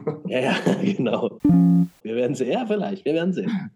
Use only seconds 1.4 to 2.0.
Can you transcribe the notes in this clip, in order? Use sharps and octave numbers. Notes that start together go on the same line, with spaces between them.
F3 C#4 D4